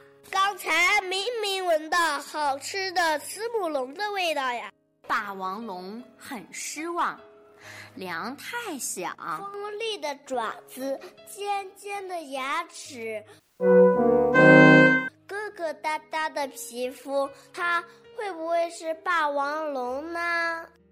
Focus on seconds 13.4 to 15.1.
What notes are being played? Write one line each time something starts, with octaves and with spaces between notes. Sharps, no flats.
F#3 B4
D2 A#3 B3
D#3 F#3 C4 C5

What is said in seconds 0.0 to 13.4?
刚才明明闻到好吃的慈母龙的味道呀！霸王龙很失望。梁太想，锋利的爪子，尖尖的牙齿。